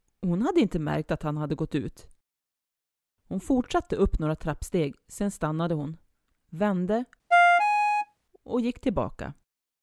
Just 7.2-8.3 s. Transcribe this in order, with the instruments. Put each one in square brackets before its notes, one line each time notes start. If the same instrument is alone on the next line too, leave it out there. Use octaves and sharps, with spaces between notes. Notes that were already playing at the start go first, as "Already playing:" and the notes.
[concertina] F5
G#5